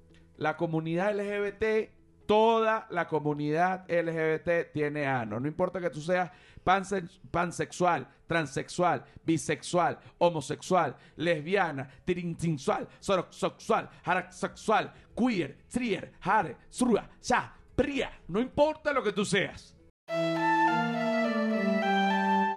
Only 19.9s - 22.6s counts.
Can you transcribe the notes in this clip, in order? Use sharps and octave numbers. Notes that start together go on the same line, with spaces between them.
E3 E5
A5
A#3 F5
A#3 E5
A3 D5
G3 E5
G3 G5
A5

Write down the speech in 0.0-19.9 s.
La comunidad LGBT, toda la comunidad LGBT tiene ano. No importa que tú seas panse- pansexual, transexual, bisexual, homosexual, lesbiana, tirintinsual, sorosexual, haraxexual, queer, trier, hare, srua, ya, pria. No importa lo que tú seas.